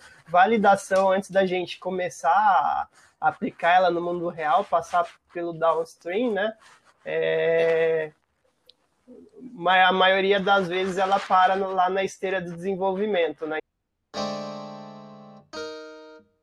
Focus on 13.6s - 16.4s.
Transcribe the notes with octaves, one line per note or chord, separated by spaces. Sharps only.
D3 G#3 A3 C4 D4
D#4 A#4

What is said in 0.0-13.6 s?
validação antes da gente começar a aplicar ela no mundo real, passar pelo downstream, né? É, a maioria das vezes ela para lá na esteira do desenvolvimento, né?